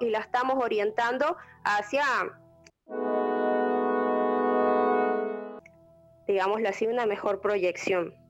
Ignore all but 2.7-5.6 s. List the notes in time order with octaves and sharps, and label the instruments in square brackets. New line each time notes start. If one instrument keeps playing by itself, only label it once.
[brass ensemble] G#3 A3 B3 D#4 F#4